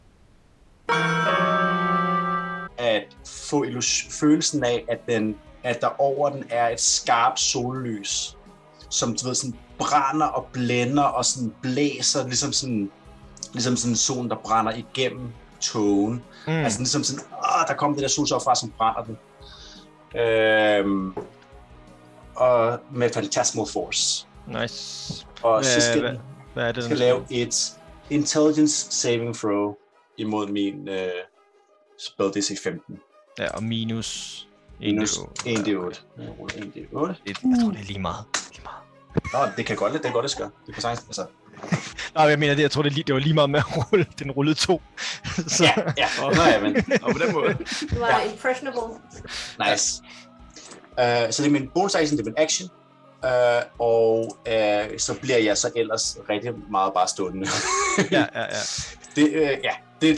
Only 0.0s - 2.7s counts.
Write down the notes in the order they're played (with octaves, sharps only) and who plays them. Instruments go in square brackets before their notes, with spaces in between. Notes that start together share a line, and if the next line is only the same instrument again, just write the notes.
[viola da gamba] E3 [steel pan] A#4 C#6 [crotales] E6 G6
[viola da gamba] F3 F#3 [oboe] G4 [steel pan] C#5 D#5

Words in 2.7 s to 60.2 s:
at få følelsen af, at, den, at der over den er et skarpt sollys, som du ved, sådan brænder og blænder og sådan blæser, ligesom sådan, ligesom sådan solen, der brænder igennem togen. Mm. Altså ligesom sådan, åh, der kommer det der solsår fra, som brænder den. Øhm, og med Phantasmal Force. Nice. Og så Hvad, skal hvad, hvad er det? skal lave et Intelligence Saving Throw imod min øh, spell DC 15. Ja, og minus... en Minus D8. 1 D8. Jeg ruller 1 D8. Det- Jeg tror, det er lige meget. Nå, det kan godt lidt, det er godt, det skal. Det kan sagtens, altså. Nej, jeg mener, det, jeg tror, det, lige, det var lige meget med at rulle. Den rullede to. Så, Ja, ja. Nå, ja, men Og på den måde. Du var Ja. impressionable. nice. Uh, så det er min bonus action, det er min action. Uh, og uh, så bliver jeg så ellers rigtig meget bare stående. ja, ja, ja. det, uh, ja, det,